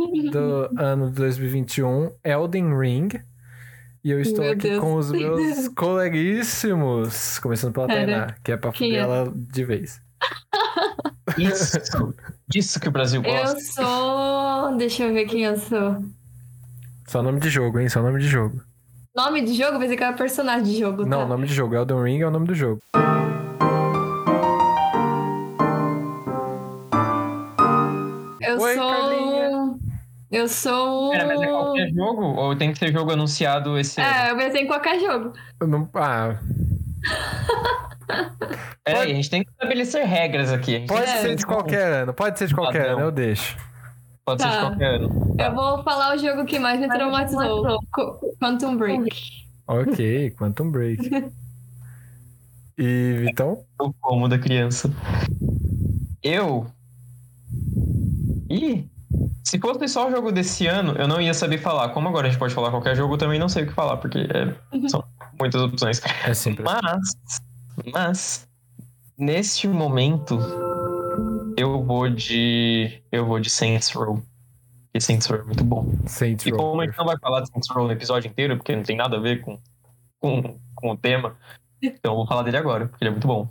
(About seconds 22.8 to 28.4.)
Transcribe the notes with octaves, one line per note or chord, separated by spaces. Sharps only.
C3 D#3 A3 D#6
D#3 G3 C4 C6
D6
F3 C4 D#4 C6
A#5
A#5
G5
D3 G3 A#3 A#5
C3 D#3 A3 D4 C6
C3 G3 C4
A2 A3 D4 D6
D3 G3 A#3 D#6